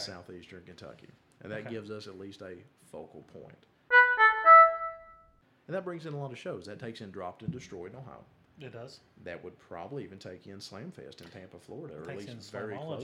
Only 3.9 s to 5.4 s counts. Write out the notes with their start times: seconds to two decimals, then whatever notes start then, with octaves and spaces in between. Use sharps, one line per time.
3.91 B4
4.18 A4
4.45 E5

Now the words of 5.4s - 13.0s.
And that brings in a lot of shows. That takes in Dropped and Destroyed in Ohio. It does. That would probably even take in Slamfest in Tampa, Florida, or at least very close